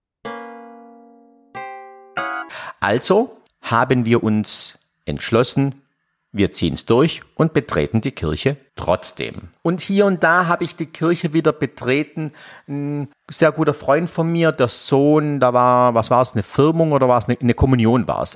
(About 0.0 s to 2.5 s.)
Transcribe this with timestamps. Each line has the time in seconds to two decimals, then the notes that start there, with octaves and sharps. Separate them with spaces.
0.25 A#3 C#4 B4
1.55 G4 C5
2.17 C#4 E4 C#5 F5 F#5 D#6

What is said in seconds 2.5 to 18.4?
Also haben wir uns entschlossen, wir ziehen es durch und betreten die Kirche trotzdem. Und hier und da habe ich die Kirche wieder betreten. Ein sehr guter Freund von mir, der Sohn, da war, was war es, eine Firmung oder war es eine, eine Kommunion war es?